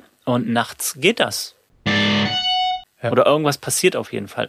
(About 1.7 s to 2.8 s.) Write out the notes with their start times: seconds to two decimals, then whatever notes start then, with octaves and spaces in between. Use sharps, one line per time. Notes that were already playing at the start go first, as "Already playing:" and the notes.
1.87 G#2 D5
2.25 F#5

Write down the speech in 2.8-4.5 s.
Ja. Oder irgendwas passiert auf jeden Fall.